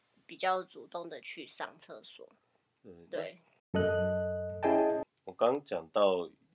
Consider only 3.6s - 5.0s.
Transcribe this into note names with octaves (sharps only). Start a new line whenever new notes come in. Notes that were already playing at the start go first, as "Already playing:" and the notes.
F#2 A4 D#5 F#6
C#4 E4 G#4 D#5 G5 A5